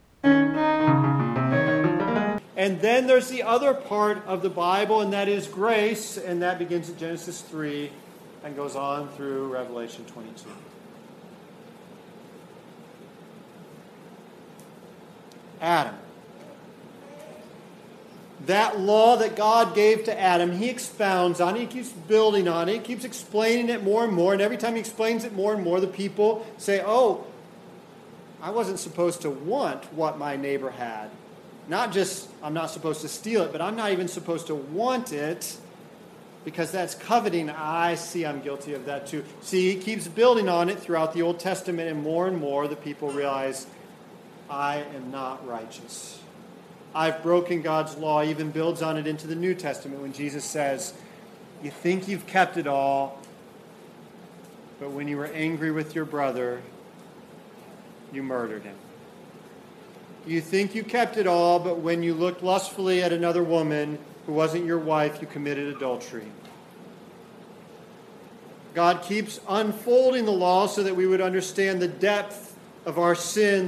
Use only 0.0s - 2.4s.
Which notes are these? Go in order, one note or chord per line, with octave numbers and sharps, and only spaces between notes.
D#3 C#4
D#4
D#3
C#3
C#3
A#2
C3
D#3 C#5
D#3
F3
G3
A#3
G#3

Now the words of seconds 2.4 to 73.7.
And then there's the other part of the Bible, and that is grace, and that begins at Genesis 3 and goes on through Revelation 22. Adam that law that God gave to Adam, he expounds on it, he keeps building on it, he keeps explaining it more and more. And every time he explains it more and more, the people say, Oh, I wasn't supposed to want what my neighbor had. Not just I'm not supposed to steal it, but I'm not even supposed to want it because that's coveting. I see I'm guilty of that too. See, he keeps building on it throughout the Old Testament, and more and more the people realize I am not righteous. I've broken God's law, even builds on it into the New Testament when Jesus says, You think you've kept it all, but when you were angry with your brother, you murdered him. You think you kept it all, but when you looked lustfully at another woman who wasn't your wife, you committed adultery. God keeps unfolding the law so that we would understand the depth of our sin,